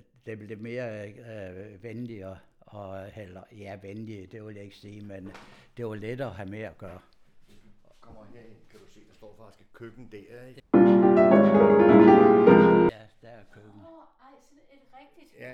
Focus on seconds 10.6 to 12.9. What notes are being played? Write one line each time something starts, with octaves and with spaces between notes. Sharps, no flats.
C2 A#2 G3 F4
G4
E5
G#1 G#2 G3 C#5
G#4
A#4
G#4
F4
C2 A#2 G#3 E4
F4
G4
G#4
C#2 C3 F3 G#3 A#4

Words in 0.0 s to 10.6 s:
det blev mere øh, venligere, og, eller, ja, venlige, det vil jeg ikke sige, men det var lettere at have med at gøre kommer herind, kan du se, står faktisk et køkken der, ikke?